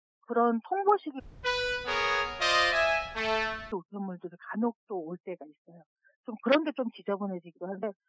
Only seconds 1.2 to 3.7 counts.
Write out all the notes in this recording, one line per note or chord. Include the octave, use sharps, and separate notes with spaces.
B4
B3 G#4 A#4 C#5
F4 C5 D5 D#5
E5 G#5
A3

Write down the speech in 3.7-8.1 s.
우편물들이 간혹 또올 때가 있어요. 좀 그런 게좀 지저분해지기도 한데,